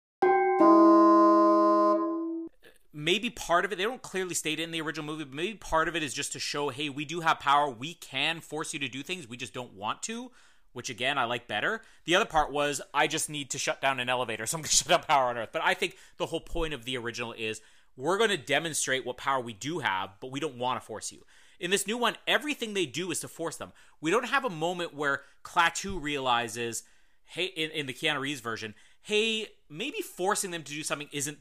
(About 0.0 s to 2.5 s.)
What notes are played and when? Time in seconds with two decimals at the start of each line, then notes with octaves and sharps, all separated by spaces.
0.22 F#4 G5
0.60 G#3 E4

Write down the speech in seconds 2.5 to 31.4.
Maybe part of it, they don't clearly state it in the original movie, but maybe part of it is just to show, hey, we do have power. We can force you to do things. We just don't want to, which again, I like better. The other part was, I just need to shut down an elevator, so I'm going to shut down power on Earth. But I think the whole point of the original is we're going to demonstrate what power we do have, but we don't want to force you. In this new one, everything they do is to force them. We don't have a moment where Klaatu realizes, hey, in, in the Keanu Reeves version, hey, maybe forcing them to do something isn't